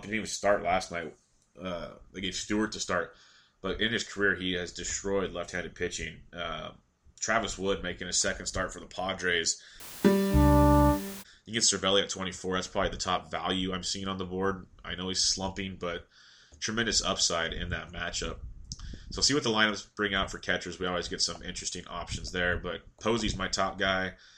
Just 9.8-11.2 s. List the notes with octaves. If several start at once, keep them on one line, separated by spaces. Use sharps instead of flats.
G3
C#2 D4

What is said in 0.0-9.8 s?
He didn't even start last night. Uh, they gave Stewart to start, but in his career he has destroyed left-handed pitching. Uh, Travis Wood making a second start for the Padres.